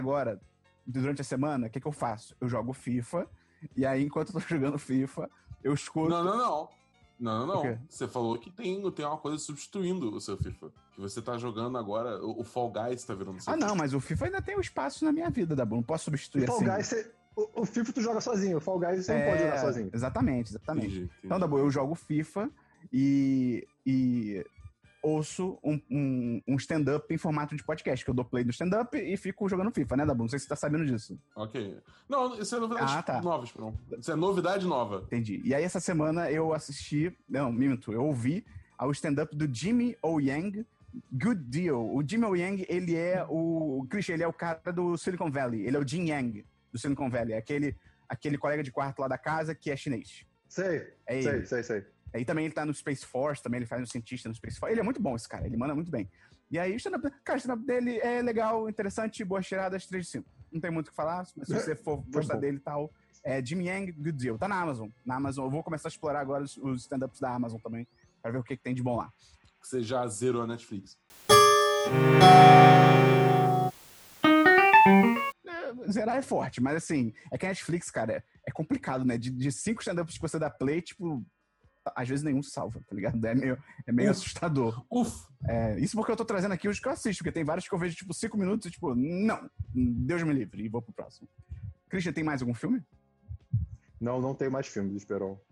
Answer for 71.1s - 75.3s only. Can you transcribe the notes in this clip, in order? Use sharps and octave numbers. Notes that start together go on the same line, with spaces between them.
G#4 D5
C3 D#3 G4
F#3
D#4
F#4
G4
A5
G3
A#3
C#5